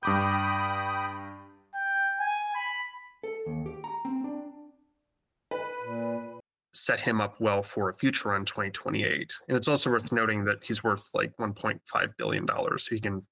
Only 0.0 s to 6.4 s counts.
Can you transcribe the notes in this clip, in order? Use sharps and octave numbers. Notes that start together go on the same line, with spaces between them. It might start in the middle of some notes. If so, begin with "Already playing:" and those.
G2 G5 B5 D6 D#6 G6
G5
G#5
B5
A4
D#2
G4
A#5
C4
D4
B4
A#2